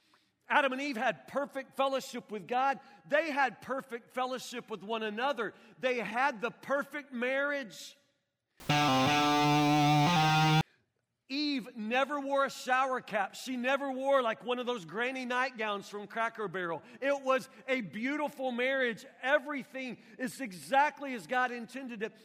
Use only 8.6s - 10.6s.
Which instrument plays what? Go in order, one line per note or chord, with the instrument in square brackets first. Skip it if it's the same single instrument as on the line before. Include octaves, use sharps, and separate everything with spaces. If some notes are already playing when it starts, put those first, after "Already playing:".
[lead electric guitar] D3
C3
D3
F3
D#3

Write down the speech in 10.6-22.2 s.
Eve never wore a shower cap. She never wore like one of those granny nightgowns from Cracker Barrel. It was a beautiful marriage. Everything is exactly as God intended it.